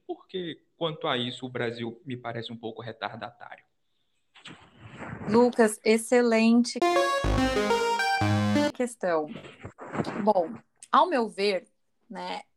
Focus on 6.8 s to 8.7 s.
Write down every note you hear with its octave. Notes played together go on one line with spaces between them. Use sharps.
F4
C#5
G#1
C4
G#3
A#4
G5
G#2
D4